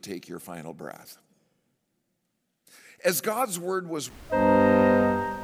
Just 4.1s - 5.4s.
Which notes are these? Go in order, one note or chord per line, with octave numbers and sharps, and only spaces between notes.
G2 B3 D4 C5 D#5 A#5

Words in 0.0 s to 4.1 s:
take your final breath. As God's word was